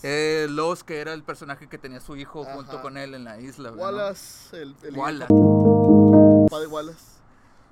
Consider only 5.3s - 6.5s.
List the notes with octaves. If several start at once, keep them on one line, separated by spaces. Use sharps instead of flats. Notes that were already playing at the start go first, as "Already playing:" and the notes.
Already playing: G#2 A#3 D#4
D#3
A#3
G#2
D#4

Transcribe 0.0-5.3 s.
Eh, Lost, que era el personaje que tenía su hijo Ajá. junto con él en la isla. Wallace, el, el Wallace.